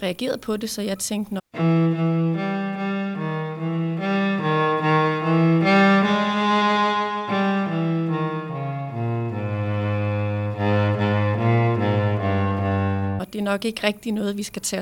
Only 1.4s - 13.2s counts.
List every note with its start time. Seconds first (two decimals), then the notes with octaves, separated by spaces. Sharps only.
1.54 E3
1.95 E3
2.37 G3
2.77 G3
3.18 D#3
3.59 E3
4.00 G3
4.42 D#3
4.82 D#3
5.23 E3
5.64 G3
6.05 G#3
7.28 G3
7.69 E3
8.10 D#3
8.52 C#3
8.93 A#2
9.33 G#2
10.56 G#2
10.98 G#2
11.38 A#2
11.79 G#2
12.21 G2
12.61 G2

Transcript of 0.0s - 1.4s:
reagerede på det, så jeg tænkte,